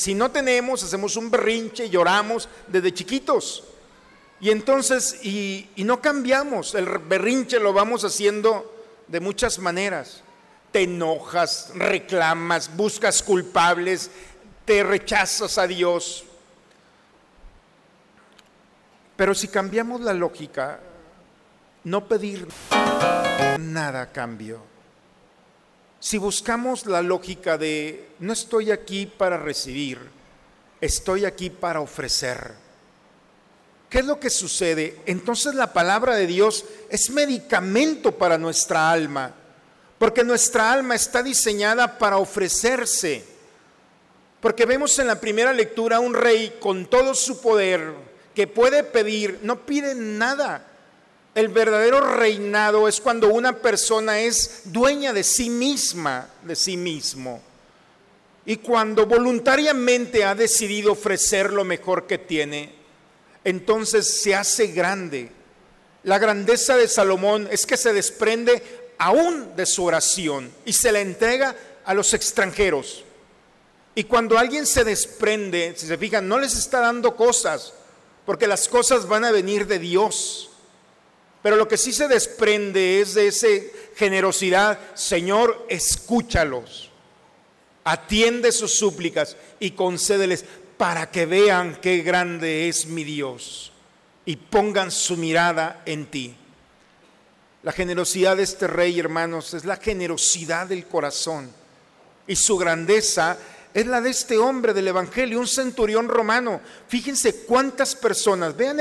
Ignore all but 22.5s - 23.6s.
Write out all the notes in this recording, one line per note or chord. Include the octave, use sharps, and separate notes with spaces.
G#3 A3 B3 D4 A#4 D#5
D4
F3 B3 E4
C#5
C#3 G#4